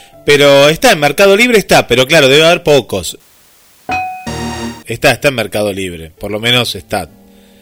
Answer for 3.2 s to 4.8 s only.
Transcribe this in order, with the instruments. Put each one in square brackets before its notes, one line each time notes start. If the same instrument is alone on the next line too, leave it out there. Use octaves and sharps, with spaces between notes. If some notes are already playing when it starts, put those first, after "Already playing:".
[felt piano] F#5 D#7
[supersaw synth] D#2 A#2 A#5